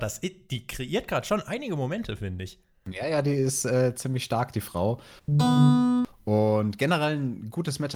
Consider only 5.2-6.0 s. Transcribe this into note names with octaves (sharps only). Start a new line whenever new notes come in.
D3
D#3 B3
D3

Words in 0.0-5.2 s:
Das, die kreiert gerade schon einige Momente, finde ich. Ja, ja, die ist äh, ziemlich stark, die Frau.